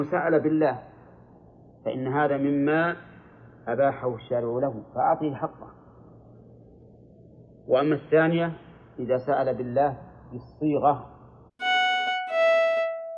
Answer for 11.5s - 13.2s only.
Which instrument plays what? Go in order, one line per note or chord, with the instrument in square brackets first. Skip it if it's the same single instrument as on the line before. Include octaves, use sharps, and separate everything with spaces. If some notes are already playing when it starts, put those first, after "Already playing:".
[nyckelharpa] F#5
E5